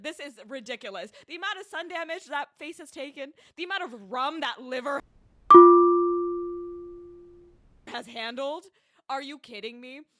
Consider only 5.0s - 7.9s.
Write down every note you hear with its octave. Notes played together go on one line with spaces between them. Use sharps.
F4 D6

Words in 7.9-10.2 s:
has handled. Are you kidding me?